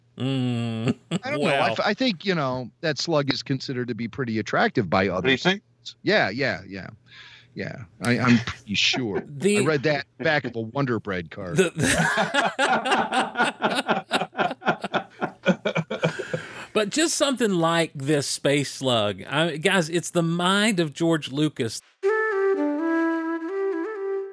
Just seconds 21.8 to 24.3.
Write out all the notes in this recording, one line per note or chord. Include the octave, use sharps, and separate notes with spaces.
G4
A4
G4
D4
E4
E4
G4
E4
A4
G4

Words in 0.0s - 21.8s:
Mm, I don't know. I, wow. think you know that slug is considered to be pretty attractive by What do you others. think? Yeah, yeah, yeah, yeah. I, I'm pretty sure. The- I read that back of a Wonder Bread card. but just something like this space slug, I, guys, it's the mind of George Lucas